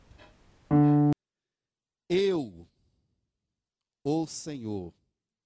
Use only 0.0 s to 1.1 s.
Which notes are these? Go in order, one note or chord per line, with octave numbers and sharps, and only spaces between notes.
D3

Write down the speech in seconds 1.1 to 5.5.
Eu, o Senhor,